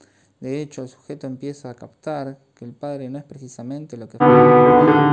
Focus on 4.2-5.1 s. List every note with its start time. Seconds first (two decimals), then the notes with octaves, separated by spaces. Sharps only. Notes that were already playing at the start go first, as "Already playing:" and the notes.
Already playing: D3 D#3 B3
4.28 B2
4.66 D3
4.77 D#3
4.88 D3